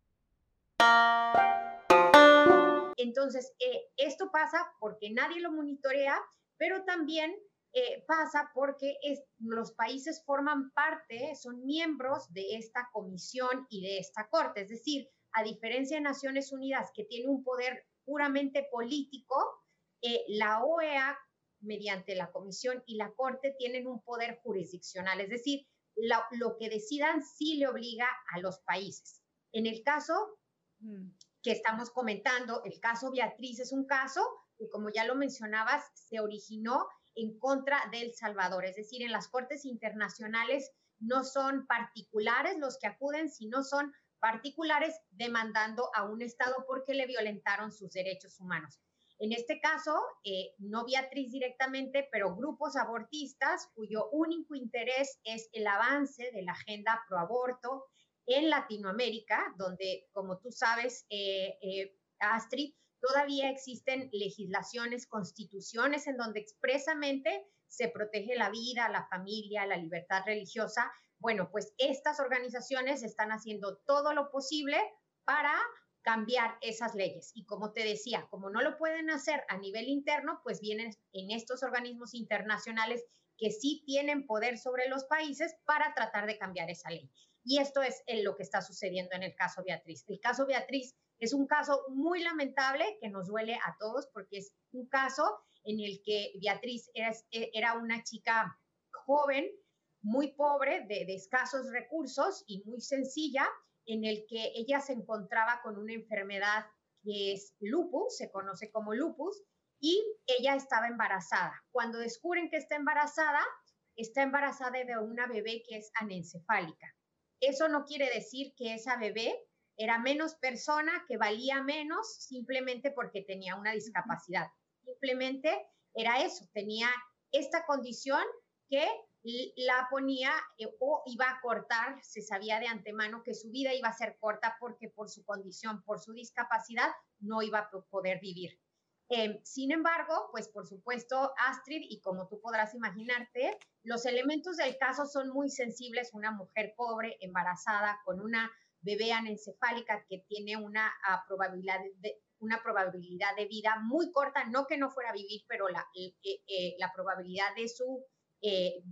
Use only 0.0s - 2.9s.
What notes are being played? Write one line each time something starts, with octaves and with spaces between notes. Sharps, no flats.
A#3
F5 G5
F3 F#4 C5 D#6
D4 A5
F4 F#4